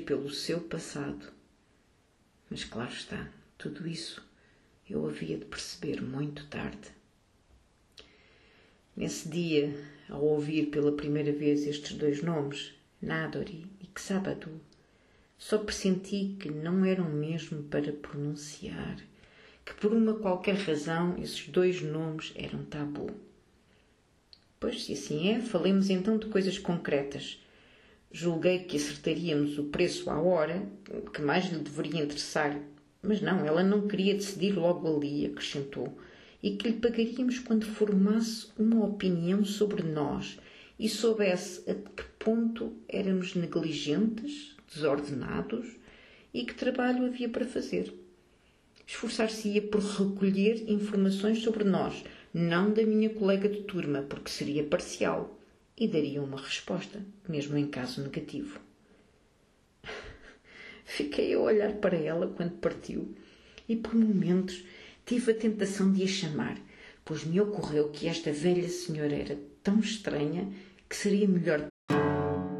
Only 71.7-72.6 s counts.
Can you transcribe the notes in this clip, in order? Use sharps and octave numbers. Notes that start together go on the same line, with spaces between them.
F#2 D3